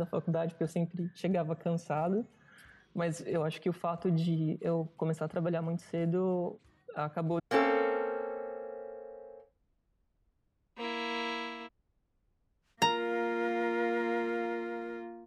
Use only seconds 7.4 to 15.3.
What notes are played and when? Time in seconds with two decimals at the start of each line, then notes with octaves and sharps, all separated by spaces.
7.51 A#3 C4 C#4 F4 A4
10.78 A#3 E4
12.82 A#3 F4 A#4 A#5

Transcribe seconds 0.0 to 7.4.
da faculdade, porque eu sempre chegava cansado. Mas eu acho que o fato de eu começar a trabalhar muito cedo acabou